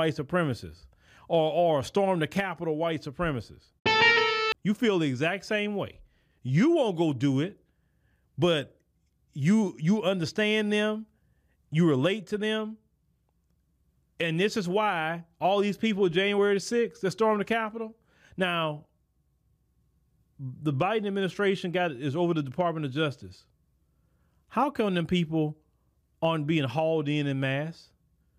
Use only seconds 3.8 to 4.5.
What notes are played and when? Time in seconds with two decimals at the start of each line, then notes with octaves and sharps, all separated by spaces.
3.86 A4
4.02 A#4
4.18 A4